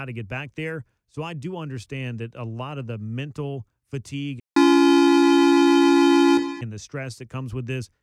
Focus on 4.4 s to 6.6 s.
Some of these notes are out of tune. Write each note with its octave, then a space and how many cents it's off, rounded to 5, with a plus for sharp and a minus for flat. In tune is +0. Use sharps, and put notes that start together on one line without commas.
C#4 +25 F4 -30